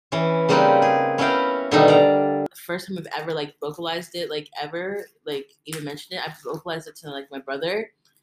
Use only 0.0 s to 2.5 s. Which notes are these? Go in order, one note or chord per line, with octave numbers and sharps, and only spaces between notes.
E3 C#4
C#3 G3 A#3 C4 D#4 B4
G#4
B3 C#4 E4 F#4 F5 G5
B2 D3 D#3 G3 A3 D#4
D5 F5 A#5